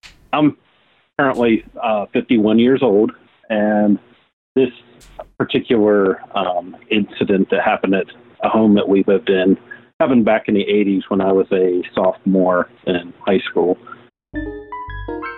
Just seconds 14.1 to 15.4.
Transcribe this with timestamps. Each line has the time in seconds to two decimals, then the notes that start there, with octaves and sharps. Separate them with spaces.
14.34 G1 D4 D#4 A6
14.46 G#4
14.72 B5
14.88 G1 G#6
15.08 D#4 F4 A#4
15.22 C6 E6 F6 G6 C#7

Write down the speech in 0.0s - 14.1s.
I'm currently uh, 51 years old, and this particular um, incident that happened at a home that we lived in happened back in the 80s when I was a sophomore in high school.